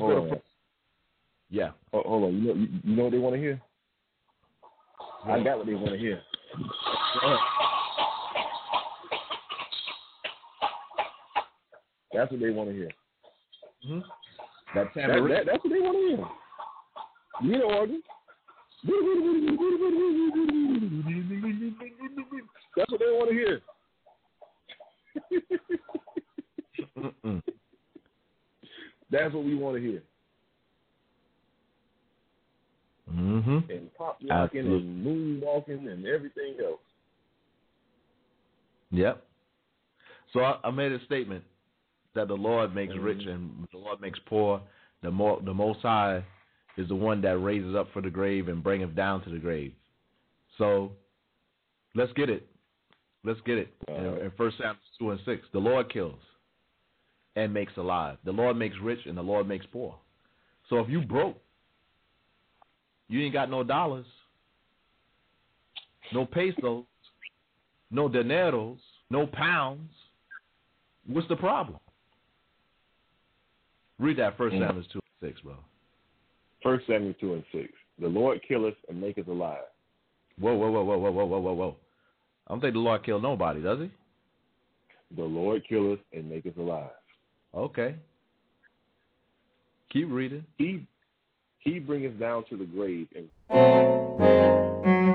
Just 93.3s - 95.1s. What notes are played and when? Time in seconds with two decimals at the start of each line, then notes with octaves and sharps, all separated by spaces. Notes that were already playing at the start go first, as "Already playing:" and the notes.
93.52 B2 F#3 A3 C4
94.18 F#2 D#3 G#3 C4
94.84 F#3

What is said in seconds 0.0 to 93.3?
hold go to. Yeah. Oh, hold on. You know, you, you know what they want to hear? Yeah. I got what they want to hear. That's what they want to hear. Mm-hmm. That's that, that, that's what they want to hear. You know, Organ. That's what they want to hear. That's what we want to hear. Mm-hmm. And pop locking and moonwalking and everything else. Yep. So I, I made a statement that the Lord makes mm-hmm. rich and the Lord makes poor. The more the Most High is the one that raises up for the grave and bringeth down to the grave. So let's get it. Let's get it. Uh, in First Samuel two and six, the Lord kills and makes alive. The Lord makes rich and the Lord makes poor. So if you broke, you ain't got no dollars, no pesos, no dineros, no pounds. What's the problem? Read that First Mm. Samuel two and six, bro. First Samuel two and six. The Lord killeth and maketh alive. Whoa, whoa, whoa, whoa, whoa, whoa, whoa, whoa, whoa. I don't think the Lord killed nobody, does he? The Lord killeth and maketh alive. Okay. Keep reading. He he bringeth down to the grave and